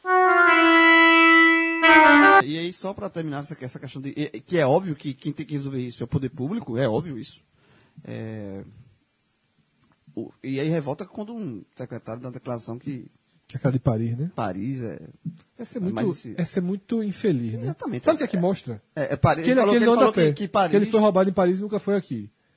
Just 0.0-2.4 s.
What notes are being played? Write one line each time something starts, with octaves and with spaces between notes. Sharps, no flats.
F#4
F4
E4
E4
D#4
D4
G4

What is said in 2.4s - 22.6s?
É, e aí, só para terminar essa, essa questão de. Que é óbvio que quem tem que resolver isso é o poder público, é óbvio isso. É, o- e aí revolta quando um secretário dá uma declaração que Aquela de Paris, né? Paris é. Essa é Mas muito, esse- essa é muito infeliz, né? Exatamente. Sabe o que é que mostra? É, é Paris, Que ele, ele falou, que que ele falou que, que Paris. Que ele foi roubado em Paris e nunca foi aqui.